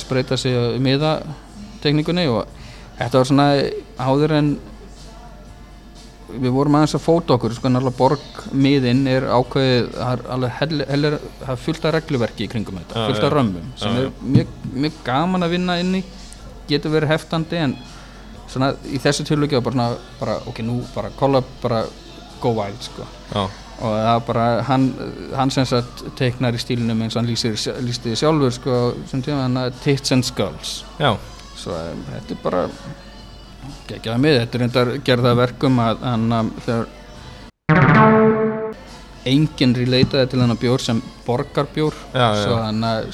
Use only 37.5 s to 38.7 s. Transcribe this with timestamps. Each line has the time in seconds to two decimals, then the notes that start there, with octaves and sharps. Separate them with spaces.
37.69 D#3
37.75 F#3
37.82 C3
37.88 D3
37.94 A3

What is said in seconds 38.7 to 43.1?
enginn relataði til hann bjór sem borgarbjór. Já, svo hann að